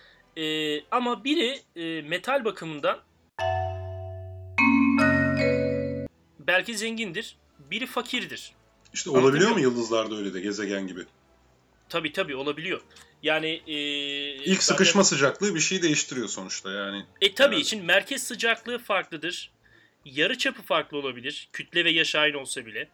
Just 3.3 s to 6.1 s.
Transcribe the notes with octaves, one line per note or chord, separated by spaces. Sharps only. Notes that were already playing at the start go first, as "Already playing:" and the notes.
F#2 E5 F#5
A#3 C4 C#4
F#2 C#3 D#5 D#6 F#6 A#6
B4 C#5 D#5